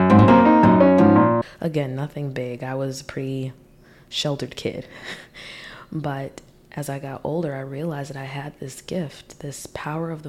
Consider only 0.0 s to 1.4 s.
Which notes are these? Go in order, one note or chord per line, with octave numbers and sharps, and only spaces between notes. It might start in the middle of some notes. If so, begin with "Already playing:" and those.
Already playing: F#2
G#2 C4
A#2
C3 A#3
D#4
F#2 A#2
C#4
G#2 F3
A#2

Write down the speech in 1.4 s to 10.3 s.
Again, nothing big. I was a pretty sheltered kid. but as I got older, I realized that I had this gift, this power of the